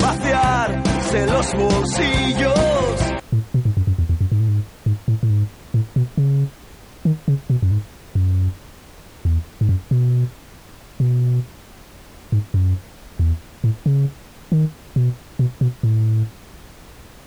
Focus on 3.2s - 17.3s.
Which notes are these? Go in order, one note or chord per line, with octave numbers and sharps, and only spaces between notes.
A2
B2
G#2
F#2
F#2
E2
E2
F#2
G#2
A2
G#2
G#2
A2
A2
G#2
A2
B2
C#3
D#3
C#3
B2
F#2
G#2
F#2
E2
G#2
F#2
B2
B2
G#2
F#2
E2
A2
C#3
D#3
B2
B2
B2
A2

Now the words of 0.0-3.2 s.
Vaciarse los bolsillos